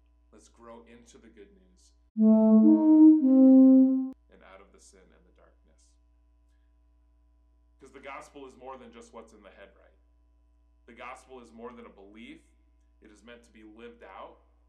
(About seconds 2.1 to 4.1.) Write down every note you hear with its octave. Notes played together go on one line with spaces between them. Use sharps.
A3
D#4
C4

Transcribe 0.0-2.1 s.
Let's grow into the good news